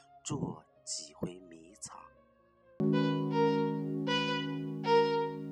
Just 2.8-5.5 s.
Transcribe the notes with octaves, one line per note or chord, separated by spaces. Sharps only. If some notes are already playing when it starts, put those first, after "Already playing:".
Already playing: D#3 G#3 C#4 F#4
B4
A#4
B4
A#4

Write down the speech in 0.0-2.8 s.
捉几回迷藏。